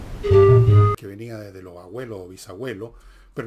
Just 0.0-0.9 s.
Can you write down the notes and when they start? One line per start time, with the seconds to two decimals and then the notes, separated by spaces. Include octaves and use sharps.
0.23 G#4
0.30 G2 G4
0.48 A#2
0.67 G#2 G#4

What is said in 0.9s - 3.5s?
que venía desde los abuelos o bisabuelos, pero